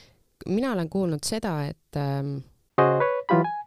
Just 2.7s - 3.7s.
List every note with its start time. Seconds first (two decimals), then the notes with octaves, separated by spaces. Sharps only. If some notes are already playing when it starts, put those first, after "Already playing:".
2.78 C#3 F#4 G#4 C5 D#5 C6
3.00 B4 C#5
3.29 E3 F#3 F4 G4 B5
3.44 G#5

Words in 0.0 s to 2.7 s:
mina olen kuulnud seda, et ähm,